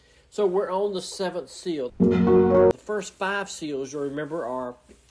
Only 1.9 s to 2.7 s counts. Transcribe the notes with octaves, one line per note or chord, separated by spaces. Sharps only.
F#2 F#3 A#3
F#4 A#4
C#5
F#4 A#4